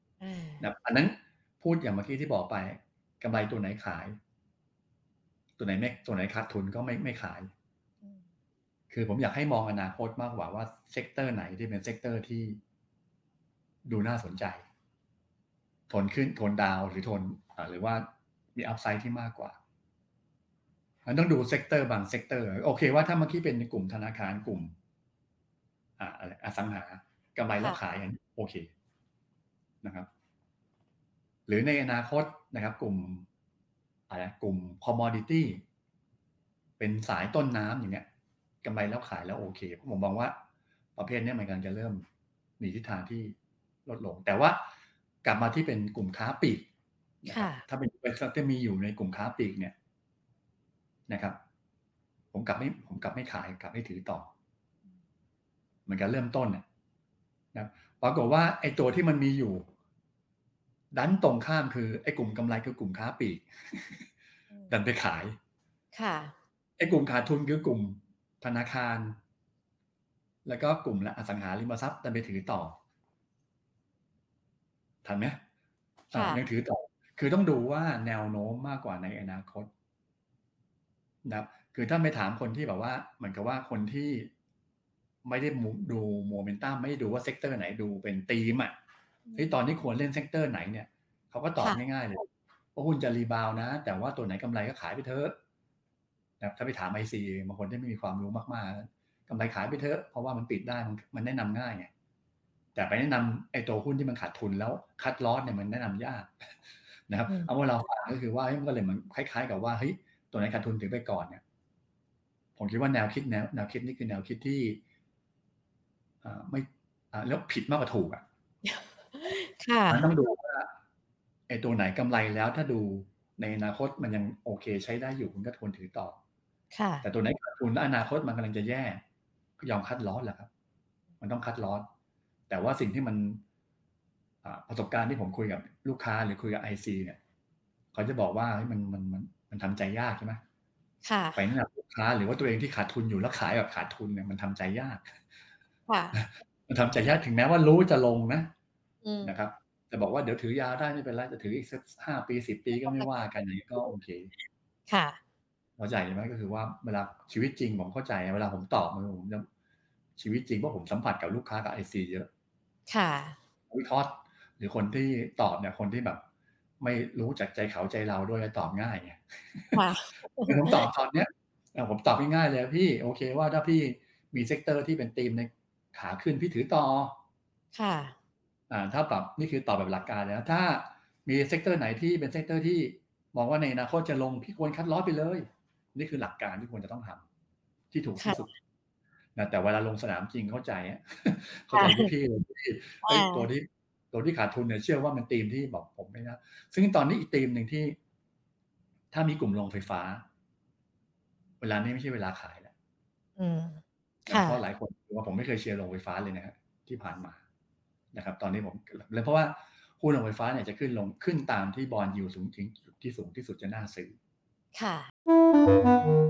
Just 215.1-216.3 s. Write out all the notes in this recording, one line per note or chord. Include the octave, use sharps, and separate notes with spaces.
E4
D4
G2
B3
D#3